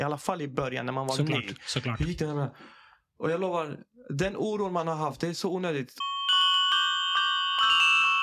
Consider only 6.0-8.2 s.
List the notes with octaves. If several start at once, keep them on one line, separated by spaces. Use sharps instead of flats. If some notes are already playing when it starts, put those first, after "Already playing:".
Already playing: C#6 G7
C#6 F#6 F#7
G7
F#7
D6 G6 G7
D6 G6
C#6 E6 G6 F#7
F7
E7
E7
C#6 E6 G6